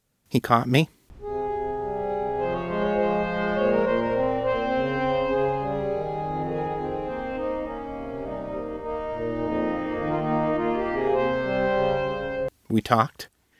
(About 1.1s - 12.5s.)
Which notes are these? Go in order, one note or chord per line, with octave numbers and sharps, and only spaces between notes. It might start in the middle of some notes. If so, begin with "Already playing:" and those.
C3 G#4
C3
G3
C3
F3 C5
C#5
G#3 C5
C#5
F3 C5
G#3
A#2 C#5
A#4
A#2 C5
A#4
C4
C4 C5
C#3
C#3
C#3 G#4
G3
D#3
F2
D#3 G#4
C4
A#3 C5
A#3 D#4
A#3 C#4
C3
G3 D#4
A#3
A#3 D#4
A#2
F2
A#3
D#3 D#4
F4
D#4
A#3
A#3 F4
G4
C3
G#4
C3 C5
G3
C#3
C#3
C#3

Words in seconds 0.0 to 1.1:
He caught me.